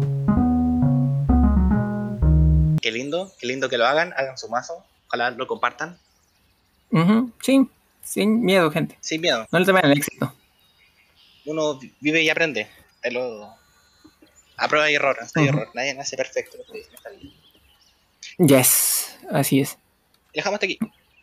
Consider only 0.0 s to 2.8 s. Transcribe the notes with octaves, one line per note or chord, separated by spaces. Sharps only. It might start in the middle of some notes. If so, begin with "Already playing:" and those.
Already playing: C#3
G#3
D#2 B3
C#3
C#2 B3
G#3
F#3
G#3
B2
C#2 D#3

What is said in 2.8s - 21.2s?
qué lindo, qué lindo que lo hagan, hagan su mazo, ojalá lo compartan. Sí, sin miedo, gente. Sin miedo. No le teman el éxito. Uno vive y aprende. A prueba y error, error. Nadie nace perfecto. Yes, así es. dejamos hasta aquí.